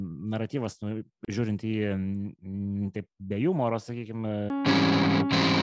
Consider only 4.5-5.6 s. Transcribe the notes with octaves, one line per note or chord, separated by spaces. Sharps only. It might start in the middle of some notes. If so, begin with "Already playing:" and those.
Already playing: C#4
G#2 E3 G3 C4 C#4
G#2 E3 G3 C4